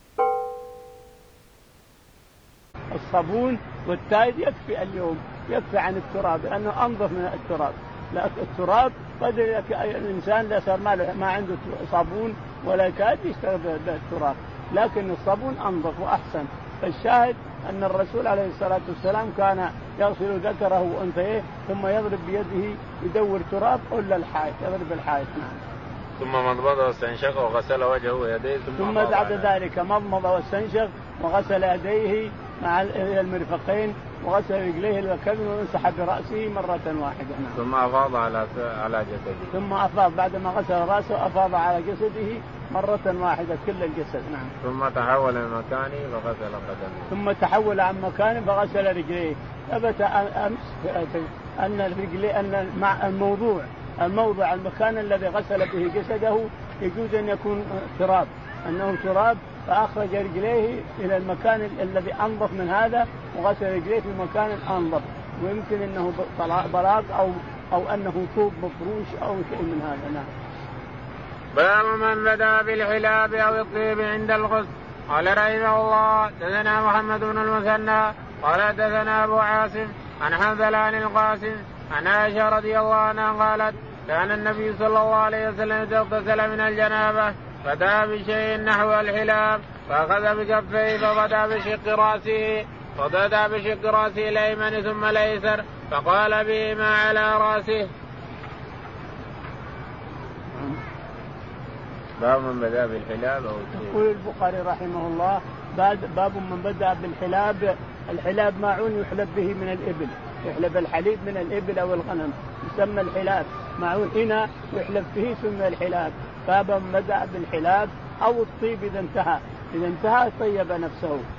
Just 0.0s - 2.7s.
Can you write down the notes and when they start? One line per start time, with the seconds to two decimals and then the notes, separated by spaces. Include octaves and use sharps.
0.18 A4 B4 G5 C6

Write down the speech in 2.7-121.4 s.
الصابون والتايد يكفي اليوم يكفي عن التراب لأنه أنظف من التراب. لكن التراب قد الإنسان لا صار ما, ما عنده صابون ولا كاد يشتغل بالتراب. لكن الصابون أنظف وأحسن. فالشاهد أن الرسول عليه الصلاة والسلام كان يغسل ذكره وأنثيه ثم يضرب بيده يدور تراب كل الحائط يضرب الحائط نعم. ثم مضمض واستنشق وغسل وجهه ويديه ثم ثم بعد ذلك مضمض واستنشق وغسل يديه مع ال- إلى المرفقين وغسل رجليه إلى الكبد ومسح برأسه مرة واحدة. نعم. ثم أفاض على على جسده. ثم أفاض بعد ما غسل رأسه أفاض على جسده مرة واحدة كل الجسد. نعم. ثم تحول من مكانه فغسل قدمه. ثم تحول عن مكانه فغسل رجليه. ثبت أمس أن الرجلي أن المع- الموضوع الموضع المكان الذي غسل به جسده يجوز أن يكون تراب. انه تراب فأخرج رجليه إلى المكان ال- الذي أنظف من هذا وغسل رجليه في مكان انظف ويمكن إنه ب- طلا- بلاط أو أو أنه طوب مفروش أو شيء من هذا نعم. باب من بدا بالحلاب أو الطيب عند الغسل. قال رحمه الله دثنا محمد بن المثنى. قال دثنا أبو عاصم عن حنظلة القاسم عن عائشة رضي الله عنها قالت كان النبي صلى الله عليه وسلم اذا اغتسل من الجنابة. فدعا بشيء نحو الحلاب فأخذ بكفيه فبدا بشق رأسه فبدا بشق راسه الأيمن ثم الأيسر فقال بهما على رأسه. باب من بدا بالحلاب أو يقول البخاري رحمه الله باب باب من بدا بالحلاب الحلاب ماعون يحلب به من الإبل يحلب الحليب من الإبل أو الغنم يسمى الحلاب ماعون اناء يحلب فيه ثم الحلاب. باب من بدا بالحلاب أو الطيب إذا انتهى. إذا انتهى طيب نفسه.